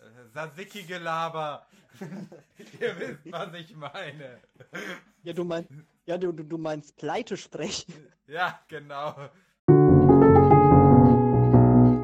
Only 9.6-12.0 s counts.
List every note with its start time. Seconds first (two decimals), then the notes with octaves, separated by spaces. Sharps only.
9.68 D3 F#4
9.88 F#1
10.09 F#2 G#4
10.21 A4
10.29 F#1
10.36 G#4
10.50 D3 G#4
10.71 F#1
10.91 B2
11.12 B2
11.33 B1
11.53 B1
11.73 B2